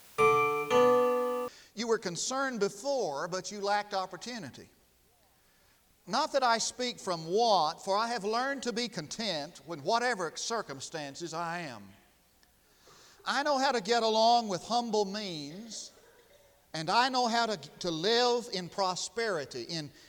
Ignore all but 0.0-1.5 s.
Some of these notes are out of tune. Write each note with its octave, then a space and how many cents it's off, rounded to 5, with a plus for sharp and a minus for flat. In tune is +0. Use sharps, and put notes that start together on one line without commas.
D3 +0 D6 +0
B3 +0 D4 -10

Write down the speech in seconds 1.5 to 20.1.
you were concerned before, but you lacked opportunity. Not that I speak from want, for I have learned to be content with whatever circumstances I am. I know how to get along with humble means, and I know how to, to live in prosperity, in